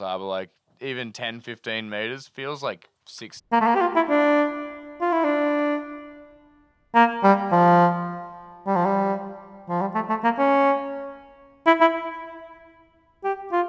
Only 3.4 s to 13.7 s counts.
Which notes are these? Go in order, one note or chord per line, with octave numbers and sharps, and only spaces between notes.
A#3
A3
A#3
G4
F4
E4
D4
F4
E4
D4
A#3
G3
F3
G3
F3
G3
F3
G3
A3
A3
A#3
C#4
E4
E4
G4
F4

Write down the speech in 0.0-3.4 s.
Harbour, like even 10, 15 meters feels like six,